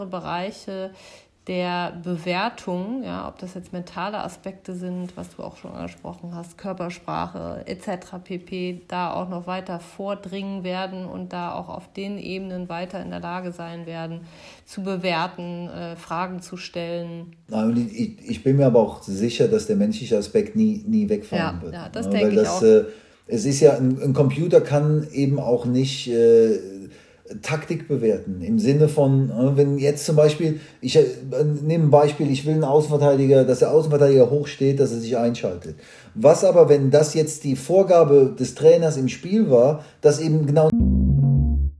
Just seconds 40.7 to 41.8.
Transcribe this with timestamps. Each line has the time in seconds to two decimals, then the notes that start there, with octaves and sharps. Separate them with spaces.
40.72 A#3
40.80 C#2 G3 B3
41.09 C#3
41.18 B3
41.22 A#3 C#4
41.37 C#2